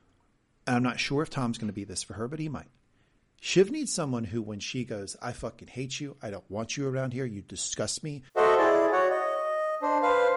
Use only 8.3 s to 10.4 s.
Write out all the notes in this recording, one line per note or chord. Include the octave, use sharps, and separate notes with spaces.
F#4 A4 C5 D#5 E5 F#5
E4 G#4 D5
F#4 C#5 F#5
D#5
D4 C5
B4 C5 F5